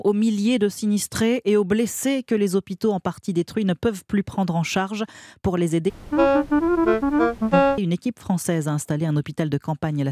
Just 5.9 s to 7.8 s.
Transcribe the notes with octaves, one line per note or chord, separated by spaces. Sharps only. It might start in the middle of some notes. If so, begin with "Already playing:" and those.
D4
C#4 E4
D4
D4
E4
F4
E4
A3 F4
C#4
D4
A#3 E4
A3
F3 C#4